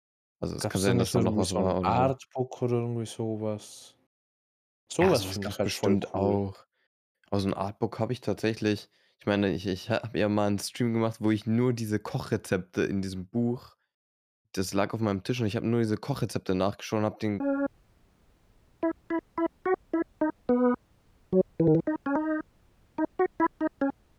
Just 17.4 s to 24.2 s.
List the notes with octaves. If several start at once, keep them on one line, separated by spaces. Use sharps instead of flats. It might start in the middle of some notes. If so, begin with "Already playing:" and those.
Already playing: C#4
E4
E4
E4
F#4
E4
D#4
B3
F#3
E3
D#3
E3
D#4
C#4
D#4
D#4
F#4
E4
D#4
C#4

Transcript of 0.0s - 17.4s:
Also es kann sein, dass da noch was war. ein Oder. Artbook oder irgendwie sowas? Ja, Sowas gab's ich halt bestimmt cool. auch. Aber so ein Artbook habe ich tatsächlich. Ich meine, ich, ich habe ja mal einen Stream gemacht, wo ich nur diese Kochrezepte in diesem Buch, das lag auf meinem Tisch und ich habe nur diese Kochrezepte nachgeschaut und habe den